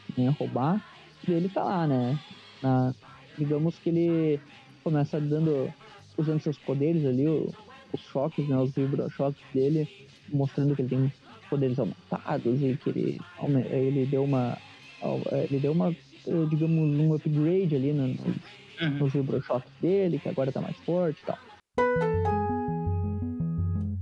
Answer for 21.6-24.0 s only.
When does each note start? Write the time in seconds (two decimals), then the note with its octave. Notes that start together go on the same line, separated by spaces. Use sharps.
21.77 B3 B4 B5
21.96 E3
22.01 A4 A5
22.13 F#2
22.25 G#4 G#5
22.32 G#3
22.49 B3
22.68 E3
22.86 F#2
23.04 G#3
23.22 B3
23.40 E3
23.58 F#2
23.75 G#3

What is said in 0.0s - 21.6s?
né, roubar, e ele tá lá, né? Na, digamos que ele começa dando, usando seus poderes ali, o, os choques, né, os vibrochoques dele, mostrando que ele tem poderes aumentados e que ele, ele deu uma, ele deu uma, digamos, um upgrade ali no, no, uhum. nos vibrochoques dele, que agora tá mais forte e tal.